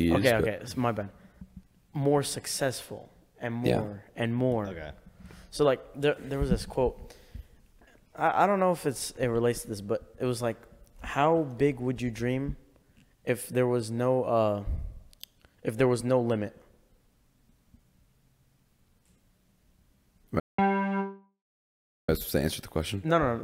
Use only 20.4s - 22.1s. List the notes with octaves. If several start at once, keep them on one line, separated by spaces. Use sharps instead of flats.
G3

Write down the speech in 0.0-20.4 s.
use. okay, but okay, it's my bad. More successful and more Yeah. and more. Okay. So like there there was this quote. I, I don't know if it's it relates to this, but it was like, how big would you dream if there was no uh if there was no limit? Am